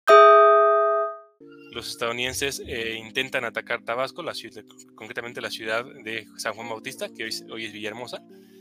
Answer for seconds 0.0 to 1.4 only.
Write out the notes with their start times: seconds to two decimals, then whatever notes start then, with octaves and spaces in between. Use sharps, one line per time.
0.08 G#4 E5 D#6 G6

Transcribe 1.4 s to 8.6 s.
Los estadounidenses eh, intentan atacar Tabasco, concretamente la ciudad de San Juan Bautista, que hoy, es Villahermosa,